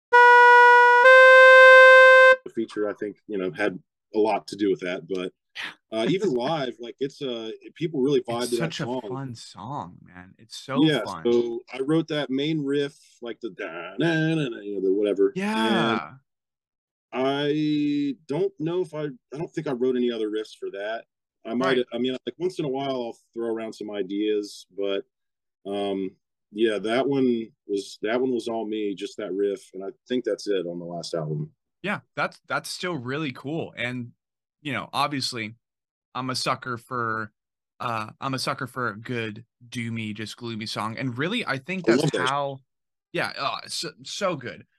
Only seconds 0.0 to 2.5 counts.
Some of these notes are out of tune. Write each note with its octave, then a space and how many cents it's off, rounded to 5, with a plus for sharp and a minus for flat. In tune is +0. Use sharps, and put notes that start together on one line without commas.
B4 -30
C5 -10